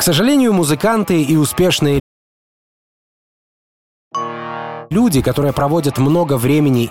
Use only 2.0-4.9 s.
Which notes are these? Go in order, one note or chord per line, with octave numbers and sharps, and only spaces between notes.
A#2 D#3 C#6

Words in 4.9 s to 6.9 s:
люди, которые проводят много времени